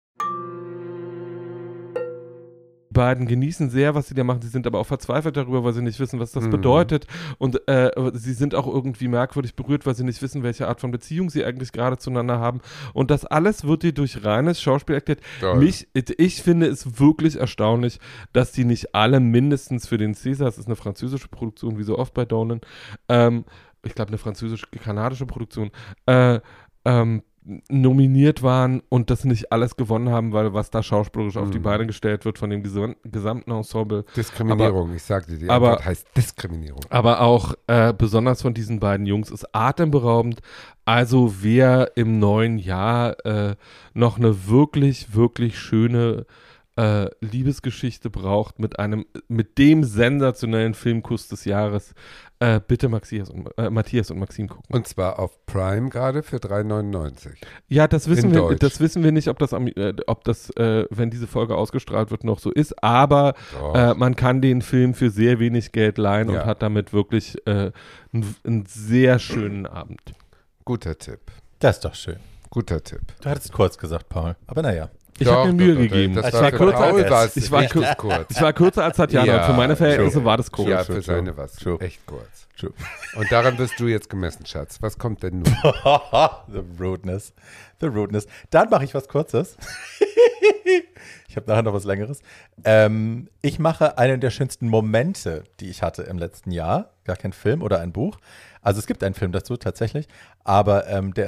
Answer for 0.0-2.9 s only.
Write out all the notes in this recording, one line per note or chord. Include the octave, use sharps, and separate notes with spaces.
B2 F3 D6
B4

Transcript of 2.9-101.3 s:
beiden genießen sehr, was sie da machen. Sie sind aber auch verzweifelt darüber, weil sie nicht wissen, was das Mhm. bedeutet. Und äh, sie sind auch irgendwie merkwürdig berührt, weil sie nicht wissen, welche Art von Beziehung sie eigentlich gerade zueinander haben. Und das alles wird dir durch reines Schauspiel erklärt. Mich, ich finde es wirklich erstaunlich, dass die nicht alle mindestens für den César, es ist eine französische Produktion, wie so oft bei Dolan, ähm, ich glaube eine französisch-kanadische Produktion, äh, ähm, nominiert waren und das nicht alles gewonnen haben, weil was da schauspielerisch auf die Mhm. Beine gestellt wird von dem gesam gesamten Ensemble, Diskriminierung, ich sagte dir, die aber- Antwort heißt Diskriminierung. aber auch äh, besonders von diesen beiden Jungs ist atemberaubend. Also wer im neuen Jahr äh, noch eine wirklich, wirklich schöne äh, Liebesgeschichte braucht mit einem, mit dem sensationellen Filmkuss des Jahres, äh, bitte Matthias und, äh, Matthias und Maxim gucken. Und zwar auf Prime gerade für 3,99. Ja, das wissen In wir, Deutsch. das wissen wir nicht, ob das, am, äh, ob das, äh, wenn diese Folge ausgestrahlt wird, noch so ist. Aber äh, man kann den Film für sehr wenig Geld leihen Ja. und hat damit wirklich einen, einen sehr schönen Abend. Guter Tipp. Das ist doch schön. Guter Tipp. Du hattest kurz gesagt, Paul. Aber naja. Ich Doch, habe mir Mühe doch, doch, gegeben. Das Ich war war kürzer Paul als- ich war kür- kurz. Ich war kürzer als Tatjana Ja, für meine Verhältnisse true. war das komisch. Ja, für true, seine was. true. Echt kurz. True. Und daran wirst du jetzt gemessen, Schatz. Was kommt denn nun? The rudeness. The rudeness. Dann mache ich was Kurzes. ich habe nachher noch was Längeres. Ähm, ich mache einen der schönsten Momente, die ich hatte im letzten Jahr. Gar kein Film oder ein Buch. Also es gibt einen Film dazu tatsächlich, aber ähm, der